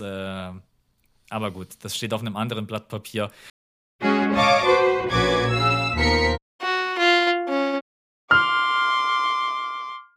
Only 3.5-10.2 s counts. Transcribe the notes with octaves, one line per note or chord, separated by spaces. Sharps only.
G#3 C#4 F#4 G#4
C#5 D#5 F5 A5 C#6 D6
F#4 B4 C5
A#1 F#2 F#4 B4 D6 G#6
C#3 F5 E6
D#2 F3 B3 A#4 B6 C#7
F#4
F4
C#4
C6 D6 F6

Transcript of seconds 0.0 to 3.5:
Äh, aber gut, das steht auf einem anderen Blatt Papier.